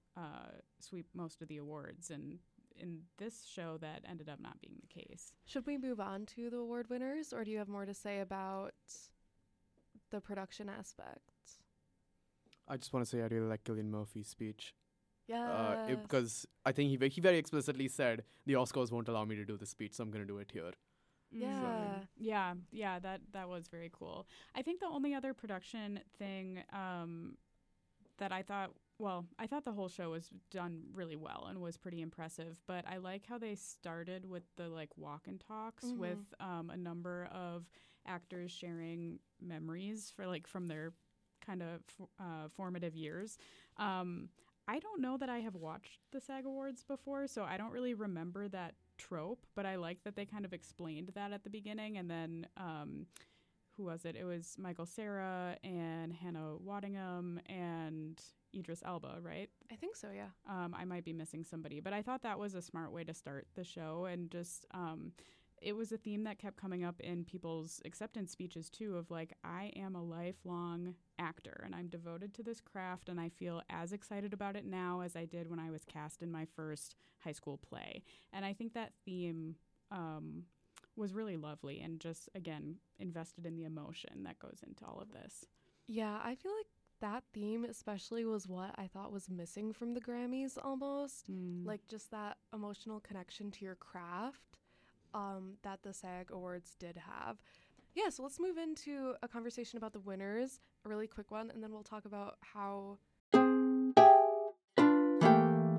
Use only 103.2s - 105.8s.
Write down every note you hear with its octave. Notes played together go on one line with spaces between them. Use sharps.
C4 G#4
G4 G#4 E5 G5 G#5
D4 F4 B4
E3 A3 A#3 G4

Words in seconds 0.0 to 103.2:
uh, sweep most of the awards, and in this show that ended up not being the case. Should we move on to the award winners, or do you have more to say about the production aspect? I just want to say I really like Cillian Murphy's speech. Yeah. Uh, because I think he he very explicitly said the Oscars won't allow me to do the speech, so I'm going to do it here. Yeah. Mhm. Yeah, yeah, that that was very cool. I think the only other production thing um, that I thought, well, I thought the whole show was done really well and was pretty impressive. But I like how they started with the like walk and talks Mhm. with um, a number of actors sharing memories for like from their kind of uh, formative years. Um, I don't know that I have watched the SAG Awards before, so I don't really remember that trope, but I like that they kind of explained that at the beginning. And then, um, who was it? It was Michael Cera and Hannah Waddingham and Idris Elba, right? I think so, yeah. Um, I might be missing somebody, but I thought that was a smart way to start the show and just. Um, it was a theme that kept coming up in people's acceptance speeches too of like i am a lifelong actor and i'm devoted to this craft and i feel as excited about it now as i did when i was cast in my first high school play and i think that theme um, was really lovely and just again invested in the emotion that goes into all of this Yeah, I feel like that theme especially was what I thought was missing from the Grammys almost. Like just that emotional connection to your craft um, that the SAG Awards did have. Yeah, so let's move into a conversation about the winners, a really quick one, and then we'll talk about how